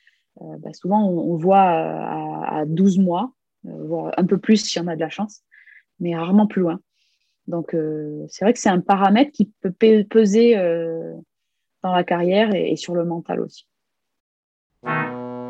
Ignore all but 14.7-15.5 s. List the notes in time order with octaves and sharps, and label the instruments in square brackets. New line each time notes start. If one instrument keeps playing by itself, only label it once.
[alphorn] B2 [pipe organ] D#3 A3 D#4